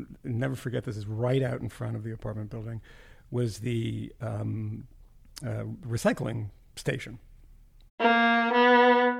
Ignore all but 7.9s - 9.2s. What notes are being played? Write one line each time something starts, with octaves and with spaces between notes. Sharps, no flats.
A#3
B3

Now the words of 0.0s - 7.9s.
never forget this. Is right out in front of the apartment building was the um, uh, recycling station